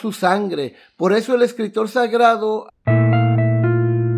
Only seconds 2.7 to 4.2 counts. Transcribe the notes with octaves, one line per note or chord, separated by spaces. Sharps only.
A#2 A3 E4 E5
F5
E5
F4